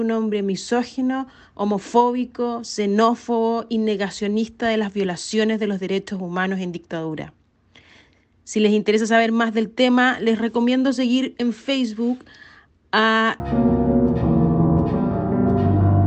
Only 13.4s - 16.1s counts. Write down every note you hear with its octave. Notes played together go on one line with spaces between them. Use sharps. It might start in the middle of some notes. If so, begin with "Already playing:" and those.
Already playing: C#2
B2 A#3 C#4
C#2
B2 A#3 C#4
E1
D#2 C#3 E3 A#3
E1
D#2 C#3 E3 A#3
B1
B2 G3
B1
B2 G3
G1
G2 D#3
G1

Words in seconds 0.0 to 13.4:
un hombre misógino, homofóbico, xenófobo y negacionista de las violaciones de los derechos humanos en dictadura. Si les interesa saber más del tema, les recomiendo seguir en Facebook a